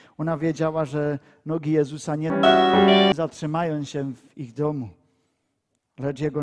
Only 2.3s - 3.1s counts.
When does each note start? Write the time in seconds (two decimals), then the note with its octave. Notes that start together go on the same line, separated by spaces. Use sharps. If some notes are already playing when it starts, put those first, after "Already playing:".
Already playing: E3 G3 C#4
2.43 F#4 E5
2.73 G3
2.88 D5